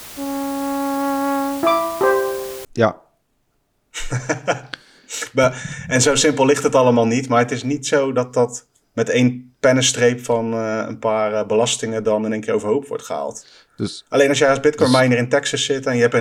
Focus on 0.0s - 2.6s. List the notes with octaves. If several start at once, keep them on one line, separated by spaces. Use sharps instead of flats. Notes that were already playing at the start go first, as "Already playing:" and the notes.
C#4
E4 D6
G4 C5